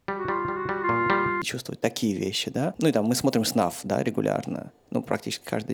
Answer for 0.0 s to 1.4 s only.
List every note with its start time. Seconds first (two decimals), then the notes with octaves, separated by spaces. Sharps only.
0.08 G3
0.18 F#4
0.28 G3 F4
0.48 G3
0.56 F#4
0.69 G3
0.83 F4
0.89 A#2
1.10 G3